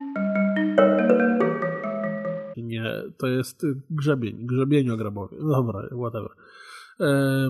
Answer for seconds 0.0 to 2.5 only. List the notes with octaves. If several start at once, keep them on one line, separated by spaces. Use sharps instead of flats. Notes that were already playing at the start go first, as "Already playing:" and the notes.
Already playing: C#4
G3
G3
D#4
G3 A#4 C#5
A#3
B4
A#3
E3 G#4
E3
G#3
E3
E3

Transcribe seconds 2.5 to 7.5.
nie, to jest y, grzebień, grzebieniu grabowie. No Dobra, whatever. E,